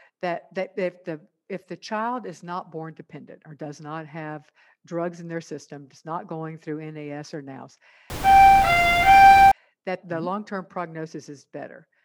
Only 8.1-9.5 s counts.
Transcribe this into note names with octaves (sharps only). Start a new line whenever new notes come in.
G5
F5
G5